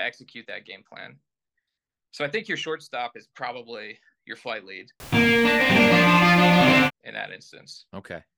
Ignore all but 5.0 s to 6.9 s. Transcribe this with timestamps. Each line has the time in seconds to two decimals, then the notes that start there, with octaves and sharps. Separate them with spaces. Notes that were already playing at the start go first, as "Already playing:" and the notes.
5.14 A#3
5.45 D4
5.60 C4
5.70 G3
5.75 A#3 D4
5.90 F3 D4
6.07 D4
6.22 F4
6.38 D4
6.52 D4
6.61 C3
6.68 D3 C4